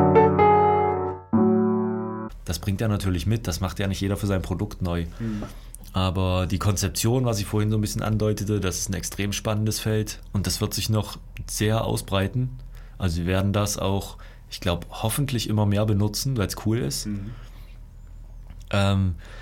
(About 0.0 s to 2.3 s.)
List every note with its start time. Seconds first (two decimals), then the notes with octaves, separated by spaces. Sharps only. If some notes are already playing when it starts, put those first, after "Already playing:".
Already playing: F#2 D3 F#3
0.15 A4
0.39 G#4
1.33 A2 F#3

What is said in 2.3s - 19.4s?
das bringt er natürlich mit. Das macht ja nicht jeder für sein Produkt neu. Mhm. Aber die Konzeption, was ich vorhin so ein bisschen andeutete, das ist ein extrem spannendes Feld und das wird sich noch sehr ausbreiten. Also wir werden das auch, ich glaube, hoffentlich immer mehr benutzen, weil es cool ist. Mhm. Ähm,